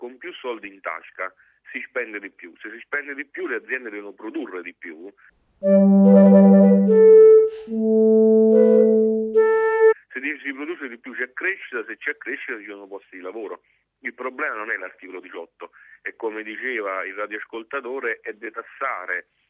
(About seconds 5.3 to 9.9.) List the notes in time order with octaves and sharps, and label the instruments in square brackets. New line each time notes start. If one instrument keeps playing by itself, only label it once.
[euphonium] G3 [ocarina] D5
[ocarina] B4
D5
B4
D5
B4
D5
B4
A4
[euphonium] A3
[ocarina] B4
A4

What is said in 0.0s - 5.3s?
con più soldi in tasca si spende di più, se si spende di più le aziende devono produrre di più,